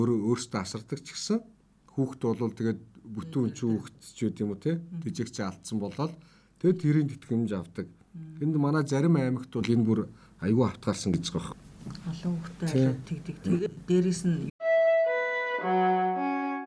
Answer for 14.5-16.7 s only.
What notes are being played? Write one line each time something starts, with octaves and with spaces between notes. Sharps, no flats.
E5
B4
F#3
C#4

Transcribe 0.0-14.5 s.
өөрөө өөртөө асардаг ч гэсэн хүүхд бол тэгээд бүтэн ч хүүхд ч үт юм уу те тэжээгч алдсан болоод тэгээд тэрийн тэтгэмж авдаг. Энд манай зарим аймагт бол энэ бүр айгүй автгаарсан гэж байгаа олон хүүхдтэй болоод тэгдэг. Тэгээд дээрэс нь